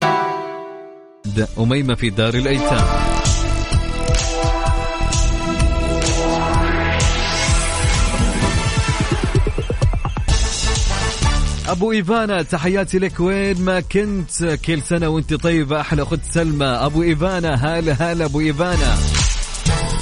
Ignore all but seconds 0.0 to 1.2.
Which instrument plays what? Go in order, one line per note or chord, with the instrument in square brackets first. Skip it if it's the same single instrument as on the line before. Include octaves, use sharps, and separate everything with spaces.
[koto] E4 F#4 G4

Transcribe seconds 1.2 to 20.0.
أميمة في دار الأيتام. أبو إيفانا تحياتي لك. وين ما كنت كل سنة وأنت طيبة أحلى اخت سلمى. أبو إيفانا هلا هلا أبو إيفانا.